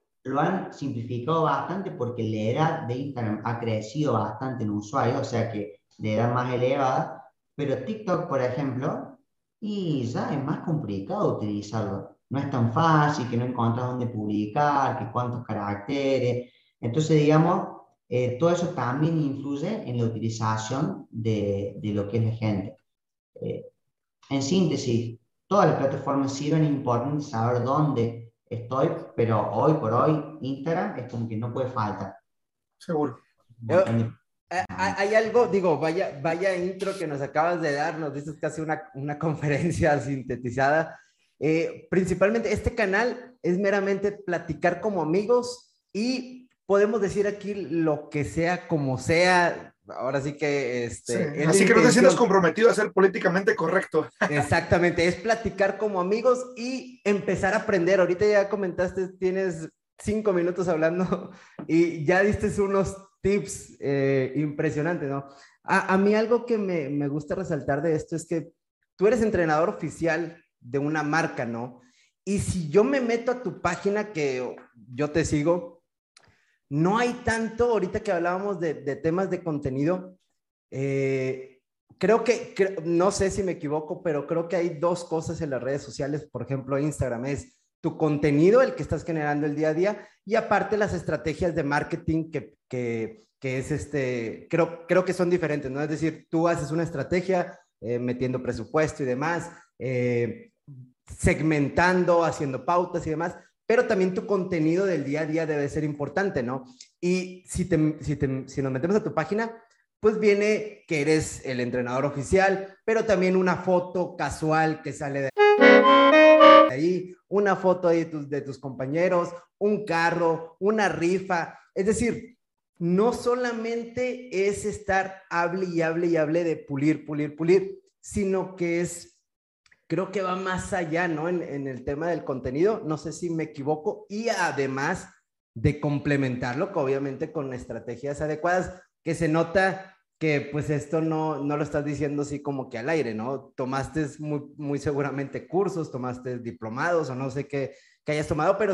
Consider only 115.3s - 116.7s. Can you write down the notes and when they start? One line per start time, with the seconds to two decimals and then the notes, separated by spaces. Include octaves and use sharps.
115.39 G#4
115.60 G#3 B3 C#4
115.83 C#4 C6
116.12 D#4 D#5
116.40 D#4 C#5 D5